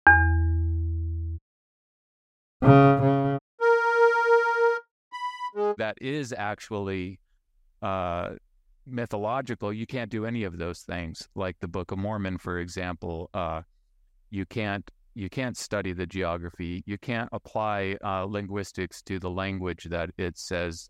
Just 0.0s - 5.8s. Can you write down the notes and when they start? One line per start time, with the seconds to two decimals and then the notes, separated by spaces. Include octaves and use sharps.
0.07 E2
2.63 C#3
3.02 C#3
3.61 A#4
5.13 B5
5.55 G#3